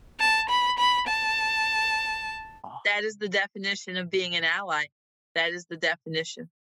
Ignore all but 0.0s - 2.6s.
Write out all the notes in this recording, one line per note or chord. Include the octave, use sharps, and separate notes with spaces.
A5
B5
B5
A5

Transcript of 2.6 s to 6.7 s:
That is the definition of being an ally. That is the definition.